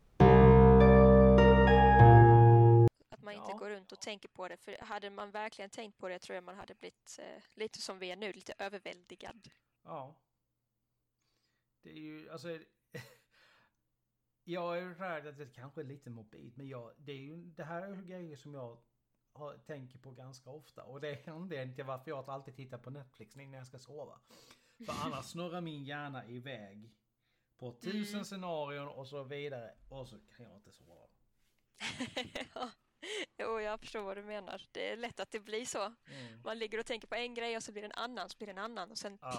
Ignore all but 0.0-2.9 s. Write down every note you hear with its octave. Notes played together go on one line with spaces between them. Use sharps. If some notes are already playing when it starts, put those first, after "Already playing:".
C2
D5
A#4
G#5
A#2